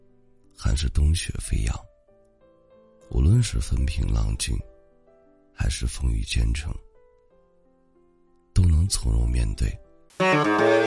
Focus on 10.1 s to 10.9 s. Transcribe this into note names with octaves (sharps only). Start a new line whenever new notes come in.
F#3
D3
G#2
A2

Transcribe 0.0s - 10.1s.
还是冬雪飞扬；无论是风平浪静，还是风雨兼程，都能从容面对，